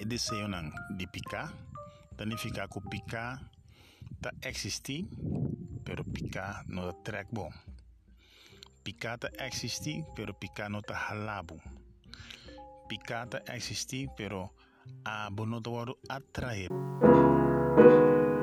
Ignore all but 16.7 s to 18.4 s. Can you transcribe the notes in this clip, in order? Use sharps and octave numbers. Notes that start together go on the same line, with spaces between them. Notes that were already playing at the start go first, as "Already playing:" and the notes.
Already playing: C#3 F#3
C#2 C#3 E3 G#3 B3
D#3 G#3 B3 F#4 B4